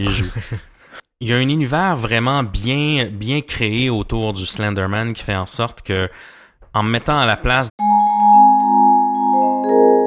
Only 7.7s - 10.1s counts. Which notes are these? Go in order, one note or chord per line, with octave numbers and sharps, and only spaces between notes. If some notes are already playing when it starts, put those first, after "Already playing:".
G#3 G#5
A#5
G#5
G#3 A#5
G#5
C4 A#5
G#5
F4 A#5
G#3
G#3 G#5
C5
C4 D#5
G#4
F4 A#4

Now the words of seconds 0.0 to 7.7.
y joue. Il y a un univers vraiment bien, bien créé autour du Slenderman qui fait en sorte que, en me mettant à la place